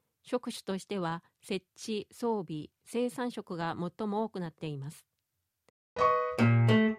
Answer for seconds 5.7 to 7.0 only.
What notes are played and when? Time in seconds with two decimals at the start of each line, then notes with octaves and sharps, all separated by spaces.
5.96 B4 D#5 C#6
6.38 A#2 G4
6.68 A3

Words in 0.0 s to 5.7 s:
職種としては設置装備生産職が最も多くなっています。